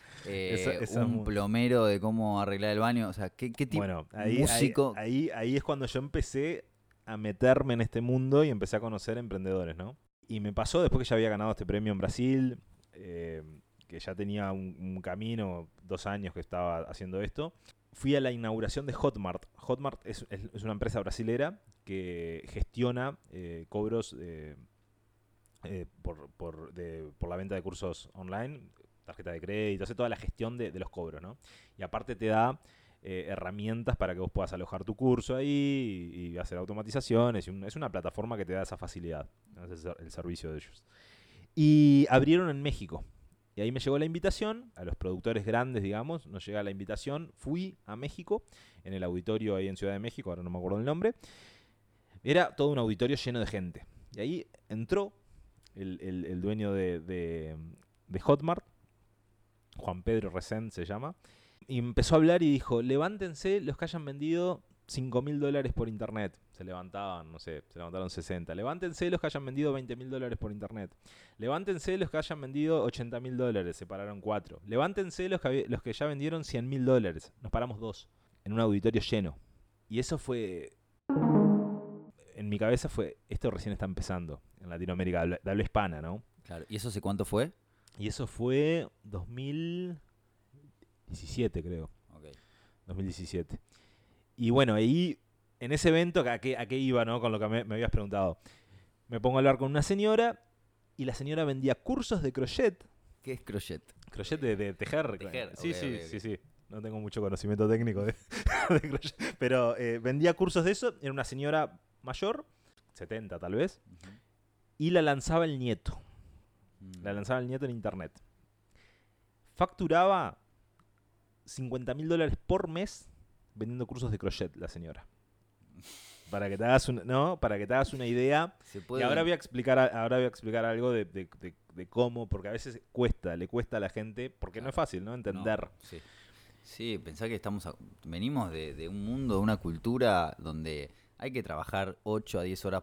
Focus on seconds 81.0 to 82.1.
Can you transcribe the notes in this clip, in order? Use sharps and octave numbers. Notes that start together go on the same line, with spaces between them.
C#4
D#3
A#3
D#3
G#3